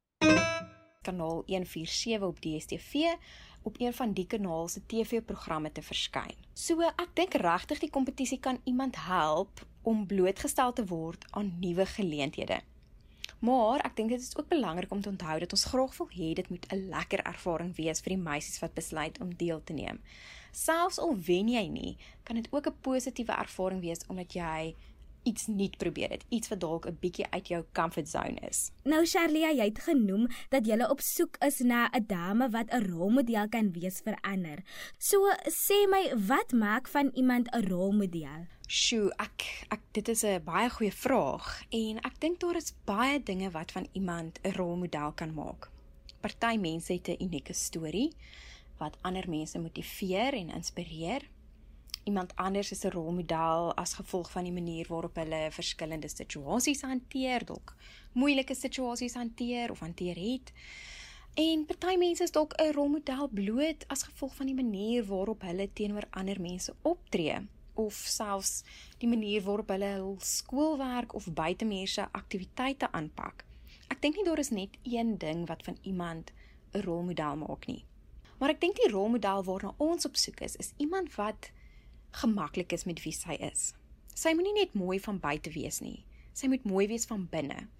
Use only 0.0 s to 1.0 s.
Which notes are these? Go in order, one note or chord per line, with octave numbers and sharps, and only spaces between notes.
D#4
C5
E4